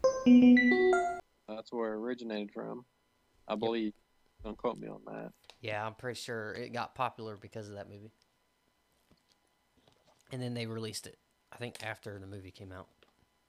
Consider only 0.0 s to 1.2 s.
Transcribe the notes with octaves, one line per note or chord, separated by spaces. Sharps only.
C5
B3
B3
B6
F#4
F5